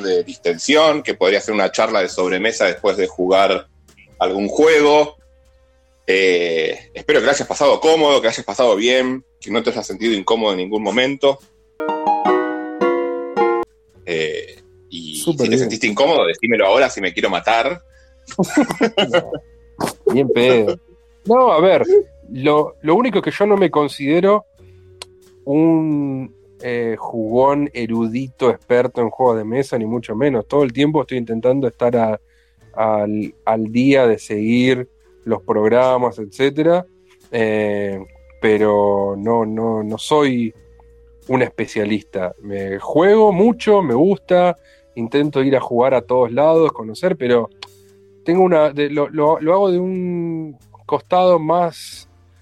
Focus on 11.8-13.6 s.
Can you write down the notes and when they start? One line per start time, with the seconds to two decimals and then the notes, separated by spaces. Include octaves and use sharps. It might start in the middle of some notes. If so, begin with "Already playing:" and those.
Already playing: D#4 A#4
11.89 A#5
12.07 G#5
12.25 D#4 F#4 B4 F#5
12.81 C#4 F4 B4
13.37 F4 A#4 G#5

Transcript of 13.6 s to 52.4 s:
Eh, y Súper si te bien. sentiste incómodo, decímelo ahora si me quiero matar. Bien pedo. No, a ver, lo, lo único que yo no me considero un eh, jugón erudito experto en juegos de mesa, ni mucho menos. Todo el tiempo estoy intentando estar al, día de seguir los programas, etcétera. Eh, pero no, no, no soy un especialista. Me juego mucho, me gusta, intento ir a jugar a todos lados, conocer, pero tengo una. lo, lo- lo hago de un costado más,